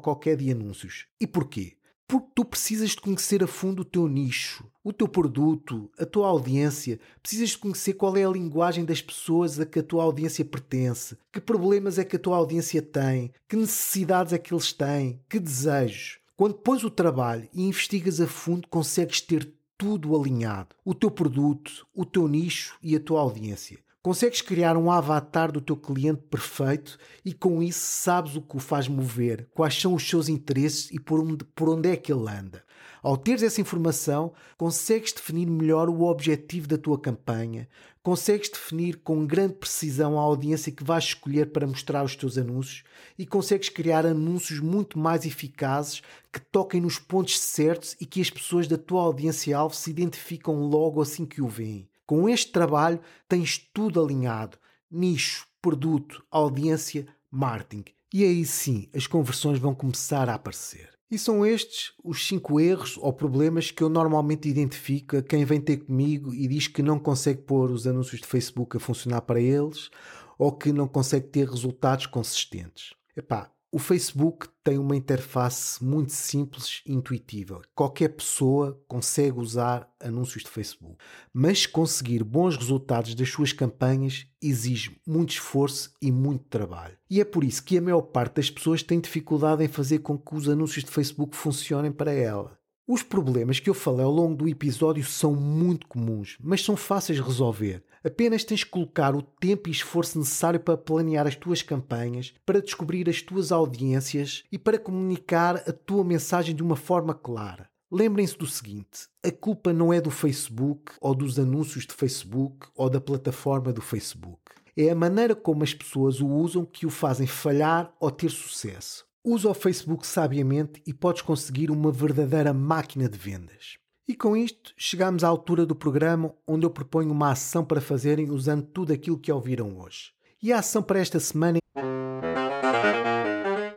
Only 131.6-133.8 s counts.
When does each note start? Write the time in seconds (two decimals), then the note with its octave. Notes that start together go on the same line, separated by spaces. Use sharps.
131.76 C#3
131.81 C3
132.21 E2 E3
132.35 C3 C4
132.49 C#3 C#4
132.62 C3 C4
132.72 A#2 A#3
132.82 G#2 G#3
132.92 A#2 A#3
133.03 A#2 A#3
133.24 G#2 G#3
133.44 G3
133.56 G#3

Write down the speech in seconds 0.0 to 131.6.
qualquer de anúncios. E porquê? Porque tu precisas de conhecer a fundo o teu nicho, o teu produto, a tua audiência. Precisas de conhecer qual é a linguagem das pessoas a que a tua audiência pertence, que problemas é que a tua audiência tem, que necessidades é que eles têm, que desejos. Quando pões o trabalho e investigas a fundo, consegues ter tudo alinhado: o teu produto, o teu nicho e a tua audiência. Consegues criar um avatar do teu cliente perfeito e com isso sabes o que o faz mover, quais são os seus interesses e por onde, por onde é que ele anda. Ao teres essa informação, consegues definir melhor o objetivo da tua campanha, consegues definir com grande precisão a audiência que vais escolher para mostrar os teus anúncios e consegues criar anúncios muito mais eficazes que toquem nos pontos certos e que as pessoas da tua audiência-alvo se identificam logo assim que o veem. Com este trabalho tens tudo alinhado: nicho, produto, audiência, marketing. E aí sim as conversões vão começar a aparecer. E são estes os cinco erros ou problemas que eu normalmente identifico a quem vem ter comigo e diz que não consegue pôr os anúncios de Facebook a funcionar para eles ou que não consegue ter resultados consistentes. Epá, O Facebook tem uma interface muito simples e intuitiva. Qualquer pessoa consegue usar anúncios de Facebook. Mas conseguir bons resultados das suas campanhas exige muito esforço e muito trabalho. E é por isso que a maior parte das pessoas tem dificuldade em fazer com que os anúncios de Facebook funcionem para ela. Os problemas que eu falei ao longo do episódio são muito comuns, mas são fáceis de resolver. Apenas tens que colocar o tempo e esforço necessário para planear as tuas campanhas, para descobrir as tuas audiências e para comunicar a tua mensagem de uma forma clara. Lembrem-se do seguinte: a culpa não é do Facebook ou dos anúncios de Facebook ou da plataforma do Facebook. É a maneira como as pessoas o usam que o fazem falhar ou ter sucesso. Usa o Facebook sabiamente e podes conseguir uma verdadeira máquina de vendas. E com isto, chegamos à altura do programa onde eu proponho uma ação para fazerem usando tudo aquilo que ouviram hoje. E a ação para esta semana